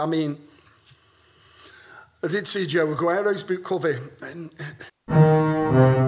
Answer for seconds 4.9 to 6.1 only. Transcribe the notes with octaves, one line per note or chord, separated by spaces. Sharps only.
D#3
C3